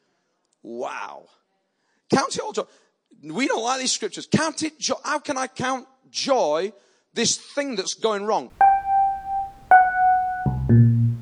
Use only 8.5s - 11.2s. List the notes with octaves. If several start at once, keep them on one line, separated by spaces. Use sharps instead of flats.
G5
F#5
C2
A#2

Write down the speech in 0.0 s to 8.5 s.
Wow. Count it all joy. We don't like these scriptures. Count it joy. How can I count joy? This thing that's going wrong.